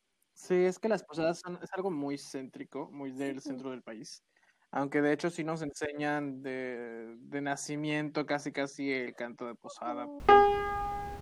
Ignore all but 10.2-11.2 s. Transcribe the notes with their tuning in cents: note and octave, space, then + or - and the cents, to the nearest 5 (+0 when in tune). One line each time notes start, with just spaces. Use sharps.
G#4 -40